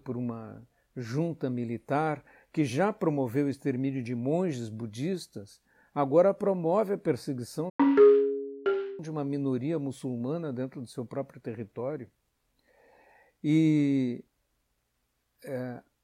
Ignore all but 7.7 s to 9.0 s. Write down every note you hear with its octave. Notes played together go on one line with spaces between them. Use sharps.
C#4
G#4
G4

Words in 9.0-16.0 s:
de uma minoria muçulmana dentro do seu próprio território. E é,